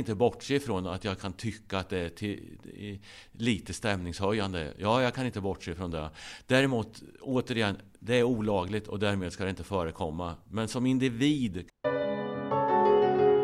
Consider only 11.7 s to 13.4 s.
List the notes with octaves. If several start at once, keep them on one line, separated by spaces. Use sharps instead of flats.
C#3 B4 D5
G#3
B3
C#3
C#3 A4 C#5
G#3 F#4 A4
B3 G#4
C#3 F#4
F#4
C#3 G#4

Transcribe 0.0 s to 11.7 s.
inte bortse ifrån att jag kan tycka att det är till, lite stämningshöjande. Ja, jag kan inte bortse ifrån det. Däremot, återigen, det är olagligt och därmed ska det inte förekomma. Men som individ